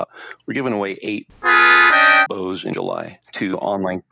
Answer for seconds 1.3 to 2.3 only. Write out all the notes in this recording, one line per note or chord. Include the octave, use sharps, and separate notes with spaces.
B3 F4 G#4 A4 B4
C#4 D4 D#5 G5